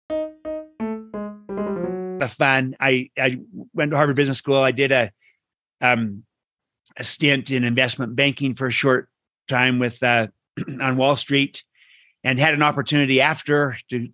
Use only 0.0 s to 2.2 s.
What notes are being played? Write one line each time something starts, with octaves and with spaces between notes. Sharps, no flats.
D#4
D#4
A3
G#3
G3
G#3
G3
F3
F#3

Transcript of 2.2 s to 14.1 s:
of fun. I, I went to Harvard Business School. I did a, um, a stint in investment banking for a short time with uh, on Wall Street and had an opportunity after to,